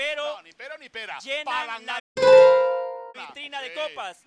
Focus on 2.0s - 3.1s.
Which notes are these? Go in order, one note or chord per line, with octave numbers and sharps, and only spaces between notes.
C5
B4
A5
A#4
F5